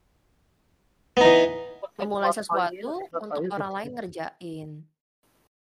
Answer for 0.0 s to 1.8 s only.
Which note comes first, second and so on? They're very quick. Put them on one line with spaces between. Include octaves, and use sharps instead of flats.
B3 D#4 E3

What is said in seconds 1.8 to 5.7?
memulai sesuatu untuk orang lain ngerjain.